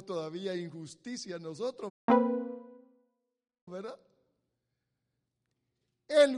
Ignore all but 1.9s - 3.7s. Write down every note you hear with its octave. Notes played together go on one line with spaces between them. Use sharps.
A#3 C4 B4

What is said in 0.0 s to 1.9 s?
todavía injusticia nosotros,